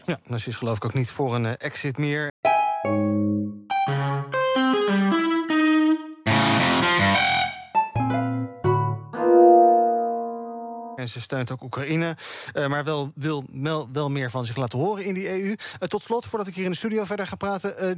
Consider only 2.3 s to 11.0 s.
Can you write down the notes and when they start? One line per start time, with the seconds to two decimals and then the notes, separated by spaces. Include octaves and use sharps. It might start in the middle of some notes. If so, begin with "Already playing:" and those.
2.45 E5 G5 G#5
2.85 G#2 C#5
3.71 G5
3.88 C#3
4.34 C5
4.56 C4
4.73 G#4
4.87 G3
5.11 E4
5.50 D#4
6.27 A2 C#3
6.59 F2 C3
6.82 F3
6.99 G2
7.15 F#5 G5
7.75 A5
7.95 A#2 C4 G#5
8.10 B4 F5
8.64 A2 D3 F#4 B5
9.13 A#3 B3 D#4 F4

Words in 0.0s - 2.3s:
Ja, dus ze is geloof ik ook niet voor een exit meer.